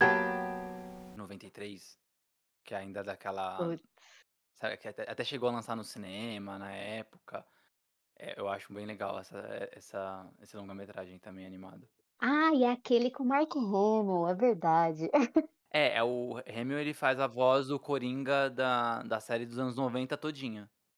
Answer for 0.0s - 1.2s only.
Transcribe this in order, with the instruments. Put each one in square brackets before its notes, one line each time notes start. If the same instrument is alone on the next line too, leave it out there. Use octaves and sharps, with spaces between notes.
[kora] F#3 B3 [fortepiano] A#3 G4 A5 [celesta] G#6